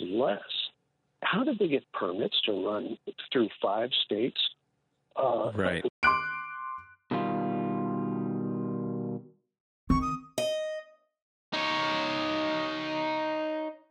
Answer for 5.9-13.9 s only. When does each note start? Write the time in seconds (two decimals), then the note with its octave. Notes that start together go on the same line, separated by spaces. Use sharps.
6.03 C6 D6 F#6 D7
7.11 B2 D#3 G3 F4
9.90 D#3 C4 C#6
10.02 D#6
10.38 D#5
11.54 D#4 C#5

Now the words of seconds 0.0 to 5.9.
less. How did they get permits to run through five states? Uh, Right.